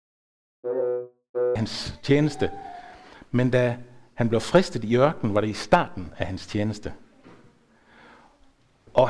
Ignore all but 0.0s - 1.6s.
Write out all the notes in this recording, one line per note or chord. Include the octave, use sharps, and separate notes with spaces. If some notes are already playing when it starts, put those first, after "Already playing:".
B2
C3
B2
B2